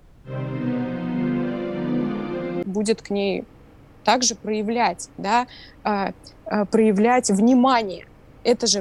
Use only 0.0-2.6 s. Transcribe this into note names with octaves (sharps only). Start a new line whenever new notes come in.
C3 D#3 G3 C4 C5
B2 B3 D#4
F3 B3 D#4
D3 G3 B3 F4
G3 C4 F4 D5
D3 F3 B3 D#4
D#3 G#3 D4 F4
F3 C4 F4 C5